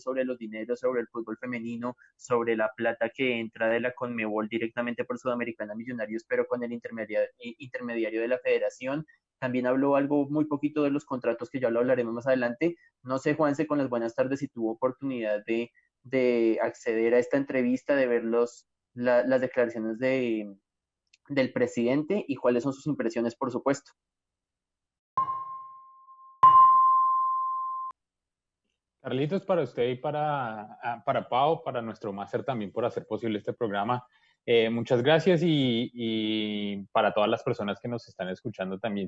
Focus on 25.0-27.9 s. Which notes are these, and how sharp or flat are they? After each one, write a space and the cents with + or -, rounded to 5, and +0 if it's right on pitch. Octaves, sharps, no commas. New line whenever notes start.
C6 +20
C6 +0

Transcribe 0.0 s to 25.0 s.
sobre los dineros, sobre el fútbol femenino, sobre la plata que entra de la Conmebol directamente por Sudamericana Millonarios, pero con el intermediario, intermediario de la federación. También habló algo muy poquito de los contratos que ya lo hablaremos más adelante. No sé, Juanse, con las buenas tardes, si tuvo oportunidad de, de acceder a esta entrevista, de ver los, las declaraciones de, del presidente y cuáles son sus impresiones, por supuesto.